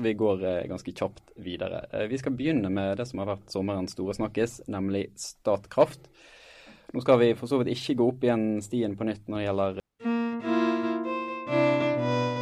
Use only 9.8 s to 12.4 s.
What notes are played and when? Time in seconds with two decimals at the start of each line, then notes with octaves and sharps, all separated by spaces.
10.01 A#3
10.42 A#3 E4 F4
11.05 C5
11.49 C3 D4 E4
11.96 B2 B4